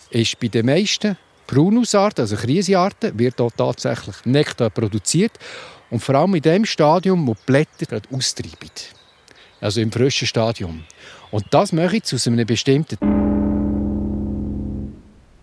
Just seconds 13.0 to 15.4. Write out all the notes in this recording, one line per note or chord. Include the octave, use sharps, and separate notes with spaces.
F1 C2 G#3 D4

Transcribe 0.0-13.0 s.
ist, bei den meisten Prunusarten, also Krisearten, wird dort tatsächlich Nektar produziert. Und vor allem in dem Stadium, wo die Blätter gerade austreiben. Also im frischen Stadium. Und das mache ich aus einem bestimmten